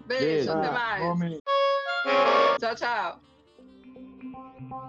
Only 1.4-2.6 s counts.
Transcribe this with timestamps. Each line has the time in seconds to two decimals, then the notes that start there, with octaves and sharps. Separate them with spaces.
1.48 C#5
1.88 F5
2.07 C4 C#4 G#4
2.25 A#3 C#5 D5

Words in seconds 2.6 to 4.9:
Tchau, tchau.